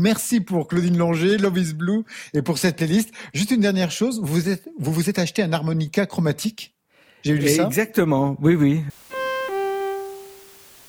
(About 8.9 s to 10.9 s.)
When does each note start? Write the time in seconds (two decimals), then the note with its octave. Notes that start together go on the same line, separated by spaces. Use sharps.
9.13 C5
9.51 G4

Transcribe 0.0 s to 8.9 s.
Merci pour Claudine Longer, Love is Blue et pour cette playlist. Juste une dernière chose, vous êtes, vous vous êtes acheté un harmonica chromatique? J'ai lu ça Exactement, oui, oui.